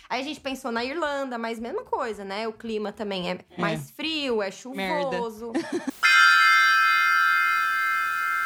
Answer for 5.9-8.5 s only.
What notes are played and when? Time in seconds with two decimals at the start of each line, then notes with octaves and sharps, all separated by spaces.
6.03 E6 F6 G6 A6 C7 D#7